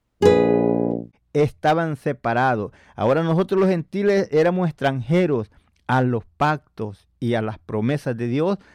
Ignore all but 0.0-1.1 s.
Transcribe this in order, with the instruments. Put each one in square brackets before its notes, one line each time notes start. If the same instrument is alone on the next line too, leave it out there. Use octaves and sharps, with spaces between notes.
[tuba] A#1 [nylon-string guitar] G#4 B4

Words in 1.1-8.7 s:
estaban separados. Ahora nosotros los gentiles éramos extranjeros a los pactos y a las promesas de Dios,